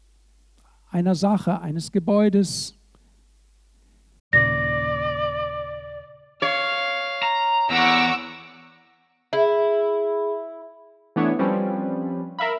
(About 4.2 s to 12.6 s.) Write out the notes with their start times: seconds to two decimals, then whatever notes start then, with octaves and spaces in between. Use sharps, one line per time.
4.33 D#2 A#2 C#3 D5 A#6
6.42 C#5 F5
7.23 A#5
7.70 E2 F#5 A#5 C#6 D6 E6
9.33 E4 G#4
11.16 E3 A3 B3 D4 E4 C#5
11.39 F3 G3 C4 C#4 B4
12.39 A#4 E5 F5 B5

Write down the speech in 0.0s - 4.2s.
einer Sache, eines Gebäudes,